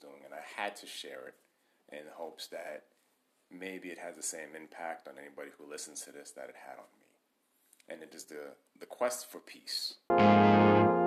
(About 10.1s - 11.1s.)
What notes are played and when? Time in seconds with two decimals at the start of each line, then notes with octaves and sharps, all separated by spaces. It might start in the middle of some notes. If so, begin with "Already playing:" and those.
Already playing: F2 F3 A#3 F4 G#4
10.19 G#2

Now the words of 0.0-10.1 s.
doing, and I had to share it in hopes that maybe it has the same impact on anybody who listens to this that it had on me. And it is the, the quest for peace,